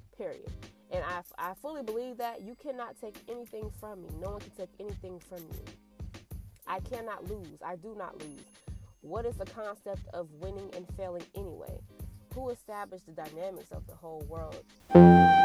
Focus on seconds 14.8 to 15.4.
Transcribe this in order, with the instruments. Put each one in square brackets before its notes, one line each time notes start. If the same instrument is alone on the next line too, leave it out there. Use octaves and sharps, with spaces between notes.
[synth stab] F2 [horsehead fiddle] G5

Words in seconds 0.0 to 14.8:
period. And I, I fully believe that. You cannot take anything from me. No one can take anything from you. I cannot lose. I do not lose. What is the concept of winning and failing anyway? Who established the dynamics of the whole world